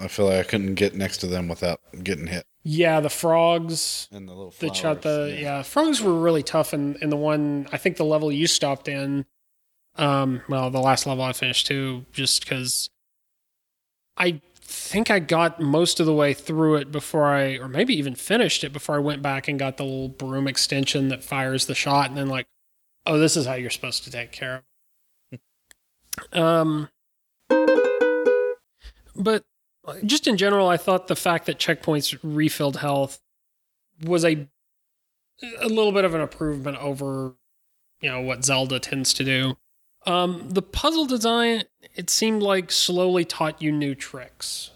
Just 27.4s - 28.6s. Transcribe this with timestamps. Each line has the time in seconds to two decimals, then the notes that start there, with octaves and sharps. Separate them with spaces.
27.50 D#4 C5
27.67 C5
27.75 G#4 B4
27.84 C5
28.01 D#4 B4
28.25 G#4 B4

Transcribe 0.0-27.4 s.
I feel like I couldn't get next to them without getting hit. Yeah, the frogs And the little that shot the yeah. frogs were really tough in in the one I think the level you stopped in um well the last level I finished too just cuz I think I got most of the way through it before I or maybe even finished it before I went back and got the little broom extension that fires the shot and then like oh this is how you're supposed to take care of it. um